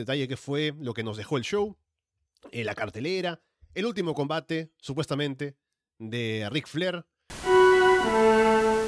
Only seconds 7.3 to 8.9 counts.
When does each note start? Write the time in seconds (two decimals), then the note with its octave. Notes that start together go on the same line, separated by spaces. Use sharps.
7.46 F#4 B5
8.05 A3 A4